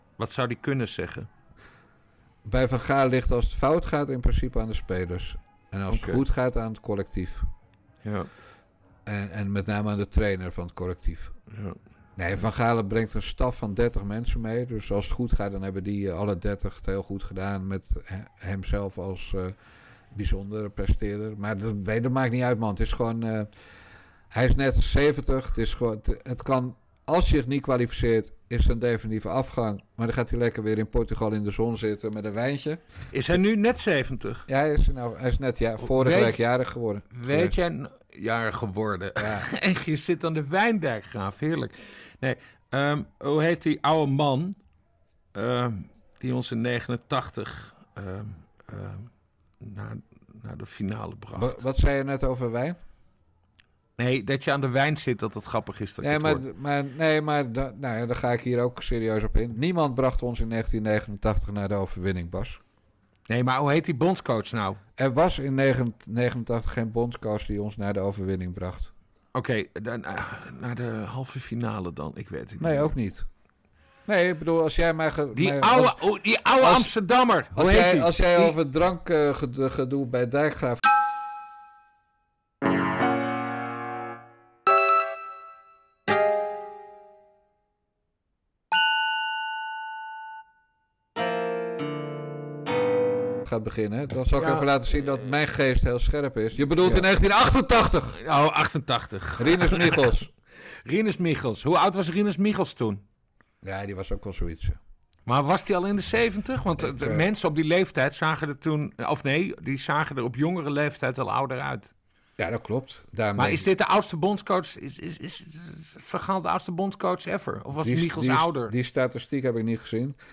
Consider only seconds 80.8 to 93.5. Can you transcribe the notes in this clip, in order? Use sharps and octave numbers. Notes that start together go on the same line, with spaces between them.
G#5 E6 G6
F#2 A2 C#3
A#2 C#4 F#5
G4 C#5 E5 E6
G4 G#4 D#5 F5 G5
A5 F#6 F7 F#7
F3 A#3 E4 A#4
D3
G2 A#2 B3 D#4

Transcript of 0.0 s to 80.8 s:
Wat zou die kunnen zeggen? Bij Van Gaal ligt als het fout gaat in principe aan de spelers. En als het goed gaat aan het collectief. Ja. En, en met name aan de trainer van het collectief. Ja. Nee, Van Galen brengt een staf van 30 mensen mee. Dus als het goed gaat, dan hebben die uh, alle 30 het heel goed gedaan. Met hemzelf als uh, bijzondere presteerder. Maar dat, dat maakt niet uit, man. Het is gewoon. Uh, hij is net 70. Het, is gewoon, het, kan. Als je zich niet kwalificeert, is het een definitieve afgang. Maar dan gaat hij lekker weer in Portugal in de zon zitten met een wijntje. Is hij nu net 70? Ja, hij is, nou, hij is net ja, vorige week jarig geworden. Weet jij, jarig geworden. Ja. en je zit aan de Wijndijkgraaf, heerlijk. Nee, um, hoe heet die oude man um, die ons in 89 um, naar, naar de finale bracht. Wat, zei je net over wijn? Nee, dat je aan de wijn zit, dat het grappig is. Dat nee, maar, maar, nee, maar da, nou ja, daar ga ik hier ook serieus op in. Niemand bracht ons in 1989 naar de overwinning, Bas. Nee, maar hoe heet die bondscoach nou? Er was in 1989 geen bondscoach die ons naar de overwinning bracht. Oké, okay, uh, naar de halve finale dan? Ik weet het niet. Nee, ook niet. Nee, ik bedoel, als jij mij... die, oude, oh, die oude Amsterdammer, als jij, Als jij over drankgedoe uh, bij Dijkgraaf